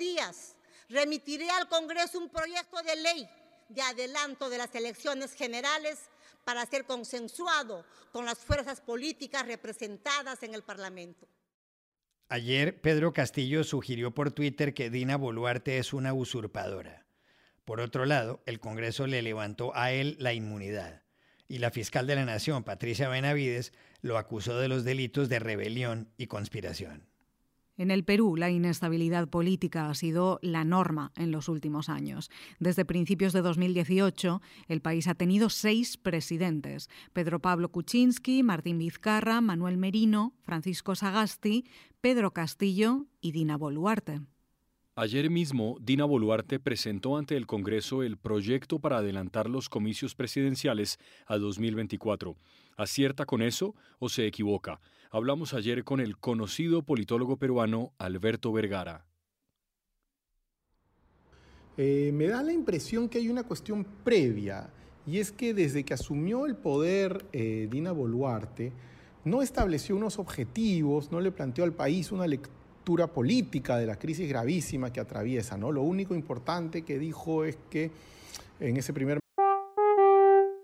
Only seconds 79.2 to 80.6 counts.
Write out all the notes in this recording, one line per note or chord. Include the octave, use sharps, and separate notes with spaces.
G4
G#4
G4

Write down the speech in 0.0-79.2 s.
días remitiré al Congreso un proyecto de ley de adelanto de las elecciones generales para ser consensuado con las fuerzas políticas representadas en el Parlamento. Ayer, Pedro Castillo sugirió por Twitter que Dina Boluarte es una usurpadora. Por otro lado, el Congreso le levantó a él la inmunidad y la fiscal de la Nación, Patricia Benavides, lo acusó de los delitos de rebelión y conspiración. En el Perú, la inestabilidad política ha sido la norma en los últimos años. Desde principios de 2018, el país ha tenido seis presidentes: Pedro Pablo Kuczynski, Martín Vizcarra, Manuel Merino, Francisco Sagasti, Pedro Castillo y Dina Boluarte. Ayer mismo, Dina Boluarte presentó ante el Congreso el proyecto para adelantar los comicios presidenciales a 2024. ¿Acierta con eso o se equivoca? Hablamos ayer con el conocido politólogo peruano Alberto Vergara. Eh, me da la impresión que hay una cuestión previa, y es que desde que asumió el poder Dina Boluarte, no estableció unos objetivos, no le planteó al país una lectura política de la crisis gravísima que atraviesa. ¿no? Lo único importante que dijo es que en ese primer